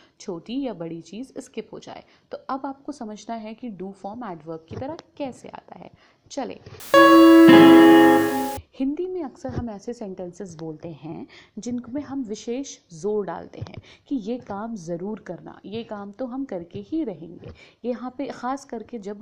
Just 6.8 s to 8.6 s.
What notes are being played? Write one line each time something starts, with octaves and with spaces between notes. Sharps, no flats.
E4 C#5
C4 G#4